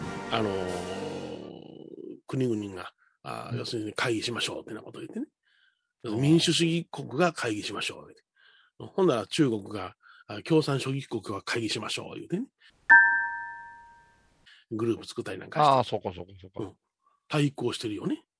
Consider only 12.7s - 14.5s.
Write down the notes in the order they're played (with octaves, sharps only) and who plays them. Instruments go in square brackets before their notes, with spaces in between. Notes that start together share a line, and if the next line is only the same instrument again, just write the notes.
[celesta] A#5 G6 A6